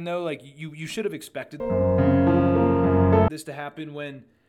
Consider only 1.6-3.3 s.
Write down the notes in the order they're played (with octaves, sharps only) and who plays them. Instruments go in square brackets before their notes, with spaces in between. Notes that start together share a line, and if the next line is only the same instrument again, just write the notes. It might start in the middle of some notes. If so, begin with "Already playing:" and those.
Already playing: [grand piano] A#3 C5
F#2
C#3
F3
A#3
F#2
A3 A4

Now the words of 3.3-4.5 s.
this to happen when